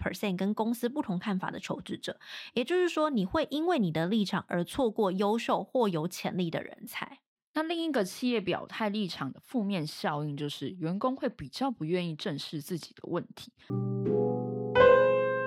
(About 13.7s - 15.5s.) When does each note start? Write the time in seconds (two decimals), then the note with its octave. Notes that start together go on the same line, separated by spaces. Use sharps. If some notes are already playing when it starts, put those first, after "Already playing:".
Already playing: B2 G3 D4 G4
14.05 F3 G#3 B3 F4 G#4
14.75 B4
14.80 F3 G#3 B3 F4 G#4 C5